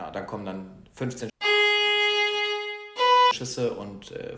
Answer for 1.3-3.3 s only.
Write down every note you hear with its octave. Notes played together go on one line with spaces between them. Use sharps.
G#4
B4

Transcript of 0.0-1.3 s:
ja. dann kommen dann 15